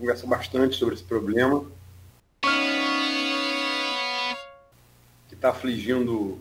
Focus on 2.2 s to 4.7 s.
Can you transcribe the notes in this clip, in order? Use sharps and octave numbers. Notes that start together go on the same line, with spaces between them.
B3 C#4 D#4 C#5 F5 C#6 F6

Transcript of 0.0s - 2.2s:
conversar bastante sobre esse problema